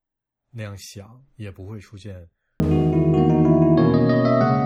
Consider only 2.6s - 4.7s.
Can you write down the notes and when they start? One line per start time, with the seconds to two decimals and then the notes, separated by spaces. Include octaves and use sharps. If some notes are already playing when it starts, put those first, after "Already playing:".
Already playing: E2 D#3 G#3
2.71 F#4
2.93 E4
3.13 E2 D#3 A#3 F#4
3.30 D#4
3.45 E4
3.62 E4
3.77 B2 A#3 C#4 C#5
3.94 D#5
4.09 D#5
4.25 E5
4.41 C#3 G#3 F#5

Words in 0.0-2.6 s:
那样响，也不会出现